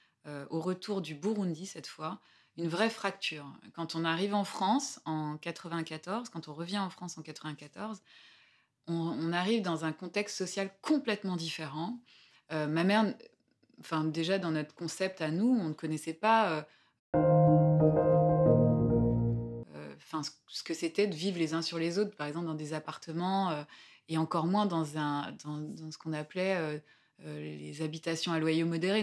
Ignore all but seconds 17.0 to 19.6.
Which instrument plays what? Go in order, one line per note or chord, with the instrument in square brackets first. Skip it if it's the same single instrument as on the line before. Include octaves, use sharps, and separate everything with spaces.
[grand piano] D#3 C5 F5
D#3
D#3 A#4 D#5
C5 F5
D#3
C5
A#2 A#4 D#5
A#1
A#4